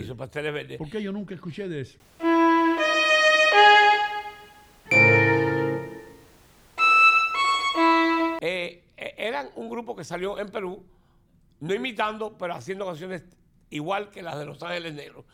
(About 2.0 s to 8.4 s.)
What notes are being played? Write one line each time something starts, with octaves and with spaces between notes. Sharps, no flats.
E4
D#5
G#4
A2 C#3 F3 A4 A#4 D7
E6
C#6
E4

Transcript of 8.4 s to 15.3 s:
Eh, eh, eran un grupo que salió en Perú, no imitando, pero haciendo canciones igual que las de Los Ángeles Negros.